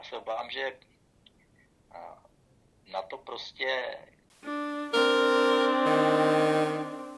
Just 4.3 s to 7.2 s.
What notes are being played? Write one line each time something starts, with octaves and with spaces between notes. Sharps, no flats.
D4
C4 D4 A#4
D#3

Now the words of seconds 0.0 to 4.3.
se obávám, že eh, na to prostě